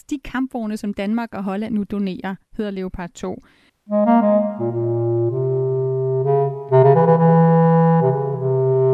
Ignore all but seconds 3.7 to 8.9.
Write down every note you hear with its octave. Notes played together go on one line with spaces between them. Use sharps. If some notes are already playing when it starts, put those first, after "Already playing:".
G#3
A#3
G#3
A#2
A#2
C3
C#3
C3
C#3
E3
E3
E3
C3
C#3
C3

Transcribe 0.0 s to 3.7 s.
De kampvogne, som Danmark og Holland nu donerer, hedder Leopard 2.